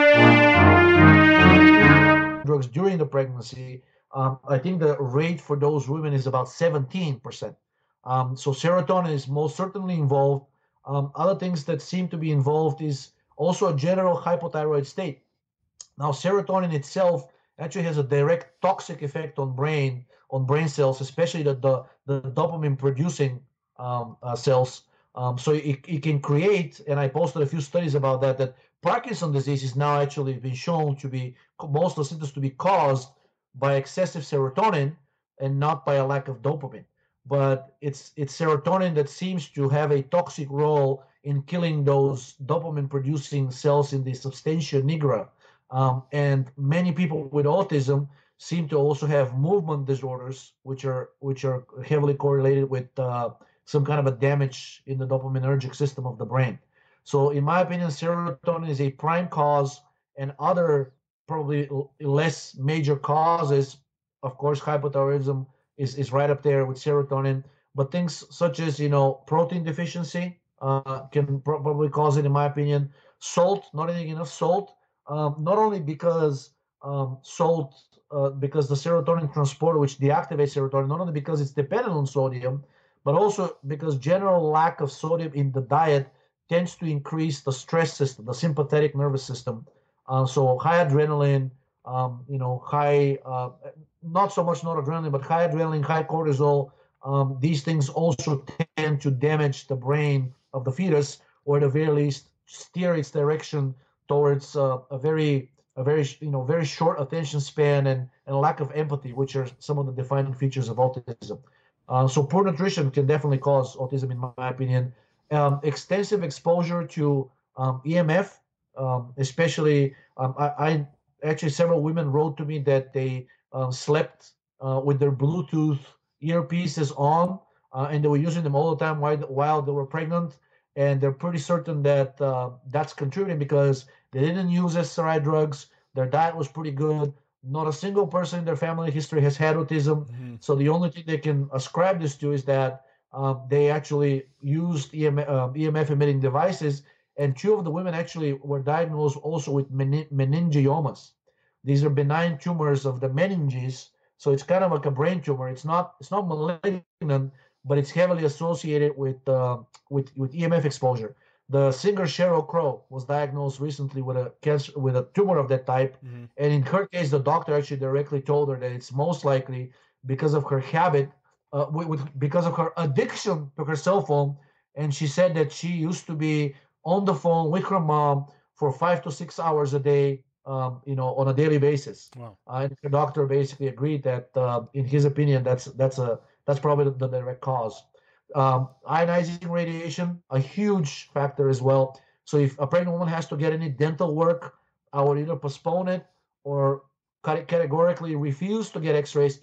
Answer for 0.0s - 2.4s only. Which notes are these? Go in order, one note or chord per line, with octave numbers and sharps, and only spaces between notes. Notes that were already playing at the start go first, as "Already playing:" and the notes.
Already playing: D4
A#2 G#3
F#2 D#3 G#3 F4
F#2 D#3 G#3 D#4
F2 D3 F#3
F2 D3 G#3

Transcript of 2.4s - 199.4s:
drugs during the pregnancy, um, I think the rate for those women is about 17%. Um, so serotonin is most certainly involved. Um, other things that seem to be involved is also a general hypothyroid state. Now, serotonin itself actually has a direct toxic effect on brain on brain cells, especially the the, the dopamine producing um, uh, cells. Um, so it, it can create, and I posted a few studies about that, that Parkinson disease is now actually been shown to be most of the symptoms to be caused by excessive serotonin and not by a lack of dopamine. But it's it's serotonin that seems to have a toxic role in killing those dopamine producing cells in the substantia nigra. Um, and many people with autism seem to also have movement disorders, which are which are heavily correlated with uh, some kind of a damage in the dopaminergic system of the brain. So, in my opinion, serotonin is a prime cause, and other probably less major causes, of course, hypothyroidism is, is right up there with serotonin. But things such as you know protein deficiency uh, can probably cause it, in my opinion. Salt, not eating enough salt, um, not only because um, salt, uh, because the serotonin transporter, which deactivates serotonin, not only because it's dependent on sodium, but also because general lack of sodium in the diet tends to increase the stress system, the sympathetic nervous system. Uh, so high adrenaline, um, you know, high, uh, not so much noradrenaline, but high adrenaline, high cortisol. Um, these things also tend to damage the brain of the fetus, or at the very least, steer its direction towards uh, a very, a very, you know, very short attention span and, and lack of empathy, which are some of the defining features of autism. Uh, so poor nutrition can definitely cause autism, in my opinion. Um, extensive exposure to um, EMF, um, especially um, I, I, actually several women wrote to me that they uh, slept uh, with their Bluetooth earpieces on, uh, and they were using them all the time while while they were pregnant. And they're pretty certain that uh, that's contributing because they didn't use SSRI drugs. Their diet was pretty good. Not a single person in their family history has had autism. Mm-hmm. So the only thing they can ascribe this to is that um, they actually used EMF, uh, EMF, emitting devices, and two of the women actually were diagnosed also with menin- meningiomas. These are benign tumors of the meninges, so it's kind of like a brain tumor. It's not it's not malignant, but it's heavily associated with uh, with with EMF exposure. The singer Sheryl Crow was diagnosed recently with a cancer with a tumor of that type, mm-hmm. and in her case, the doctor actually directly told her that it's most likely because of her habit, uh, with, with because of her addiction to her cell phone. And she said that she used to be on the phone with her mom for five to six hours a day, um, you know, on a daily basis. Wow. Uh, and the doctor basically agreed that, uh, in his opinion, that's that's a that's probably the, direct cause. Um, ionizing radiation, a huge factor as well. So if a pregnant woman has to get any dental work, I would either postpone it or categorically refuse to get X-rays,